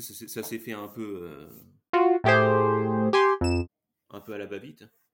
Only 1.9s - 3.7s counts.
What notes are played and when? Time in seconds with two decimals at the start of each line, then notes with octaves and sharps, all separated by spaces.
1.93 F4 F#4
2.24 A2 A3 G4 G#4 C5
3.13 G4 G#5 C6
3.41 F2 E7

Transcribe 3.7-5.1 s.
un peu à la va-vite.